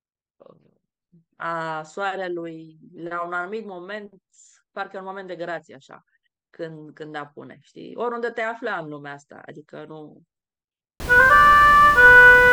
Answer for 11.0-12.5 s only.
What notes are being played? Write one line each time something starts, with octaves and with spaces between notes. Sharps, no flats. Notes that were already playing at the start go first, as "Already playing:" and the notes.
B4
C5
D5
B4